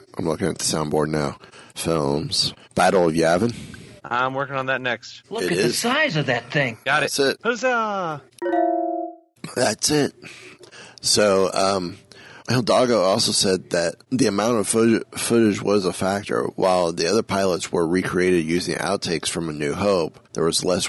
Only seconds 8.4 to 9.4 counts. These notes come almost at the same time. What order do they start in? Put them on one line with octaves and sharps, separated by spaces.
F4 C#5 E4 F5 E5